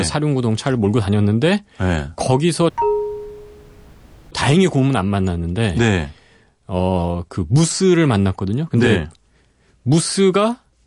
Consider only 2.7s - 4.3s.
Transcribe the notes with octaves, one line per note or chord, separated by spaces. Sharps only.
G#4 A#5